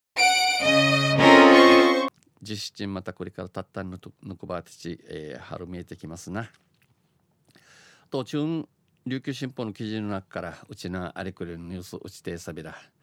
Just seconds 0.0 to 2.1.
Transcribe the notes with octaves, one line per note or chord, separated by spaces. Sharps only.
F#5 D7
C#3 D#5
C4 C#4 F4 A4 A#4 D#5
C5 C#6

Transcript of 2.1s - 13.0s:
実質またこれからたったぬぬくばてち、えー、春見えてきますな。途中琉球新報の記事の中からうちなあれくれるニュースうちてさびら